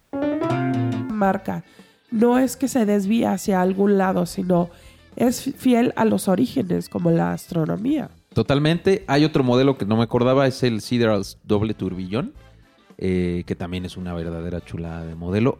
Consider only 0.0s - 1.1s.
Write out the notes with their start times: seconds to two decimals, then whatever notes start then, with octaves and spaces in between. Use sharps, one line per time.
0.13 C#4
0.22 D4
0.32 D#4
0.41 C#3 E4
0.49 C3 F4
0.74 A#2
0.92 A2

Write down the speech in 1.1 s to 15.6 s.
marca. No es que se desvíe hacia algún lado, sino es fiel a los orígenes, como la astronomía. Totalmente. Hay otro modelo que no me acordaba, es el Siderals doble turbillón eh, que también es una verdadera chulada de modelo.